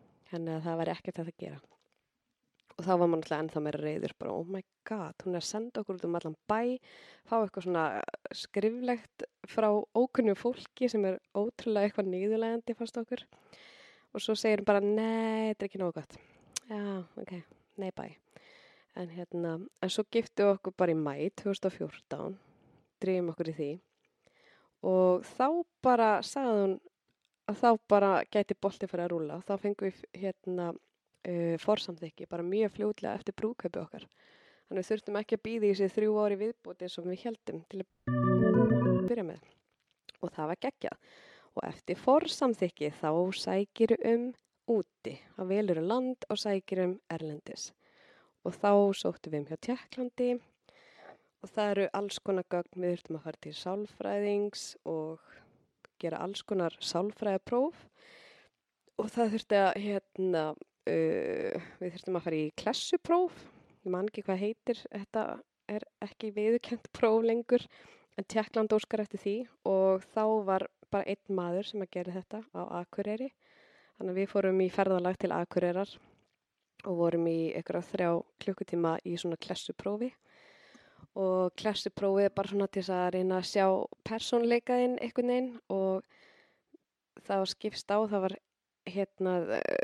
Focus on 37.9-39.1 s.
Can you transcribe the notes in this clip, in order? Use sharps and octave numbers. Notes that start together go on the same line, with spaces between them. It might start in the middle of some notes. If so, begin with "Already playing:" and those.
B2 D5
F#3
A3
B2 B4
B2 D5
B4
F#3 C#5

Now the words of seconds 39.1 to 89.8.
byrja með. Og það var geggjað. Og eftir forsamþykki þá sækir um úti. Það velur um land og sækir um erlendis og þá sóttum við um hjá Tjekklandi og það eru alls konar gögn, við þurftum að fara til sálfræðings og gera alls konar sálfræðapróf og það þurfti að hérna, uh, við þurftum að fara í klessupróf, ég man ekki hvað heitir, þetta er ekki viðkjönd próf lengur en Tjekkland óskar eftir því. Og þá var bara einn maður sem að gera þetta á Akureyri. Þannig að við fórum í ferðalag til Akureyrar og vorum í ykkur á þrjá klukkutíma í svona klessuprófi. Og klessuprófi er bara svona til þess að reyna að sjá personleikaðinn einhvern veginn. Og það var skipst á, það var hérna